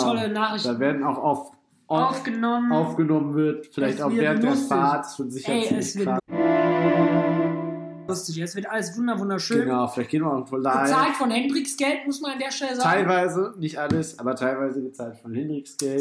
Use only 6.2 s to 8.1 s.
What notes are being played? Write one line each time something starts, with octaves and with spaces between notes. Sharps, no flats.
E3 D4 E4 F4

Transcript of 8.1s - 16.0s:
lustig. Es wird alles wunder wunderschön. Genau, vielleicht gehen wir auch live. Bezahlt von Hendricks Geld, muss man an der Stelle sagen. Teilweise, nicht alles, aber teilweise gezahlt von Hendricks Geld.